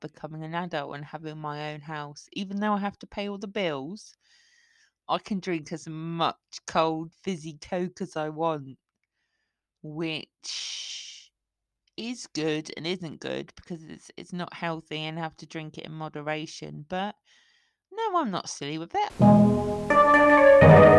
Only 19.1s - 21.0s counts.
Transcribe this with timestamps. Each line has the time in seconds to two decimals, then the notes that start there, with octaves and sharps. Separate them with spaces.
19.19 E2 B2 G#3
19.90 D4 D5
20.14 D4 D5
20.30 D5
20.37 C#5
20.61 G2 D#3 G#3 B3 D#4 D#5
20.69 D5
20.76 D#4 D#5